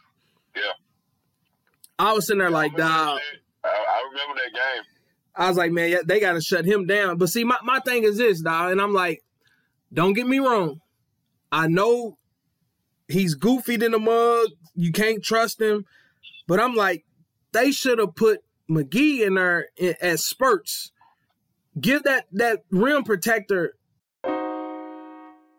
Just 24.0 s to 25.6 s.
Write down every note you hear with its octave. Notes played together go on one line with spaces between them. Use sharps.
D#4 F#4 C5